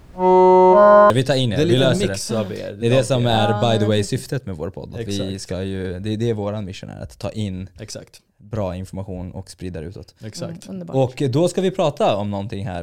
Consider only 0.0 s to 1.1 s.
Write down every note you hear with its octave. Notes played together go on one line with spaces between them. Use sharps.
F#3
G#3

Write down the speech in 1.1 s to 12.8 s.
er, vi tar in er. Det är vi löser mix det. av er. Det är det som är by the way syftet med vår podd. Att vi ska ju, det är det våran mission är, att ta in Exakt, bra information och sprida det utåt. exakt. Mm. Och då ska vi prata om någonting här.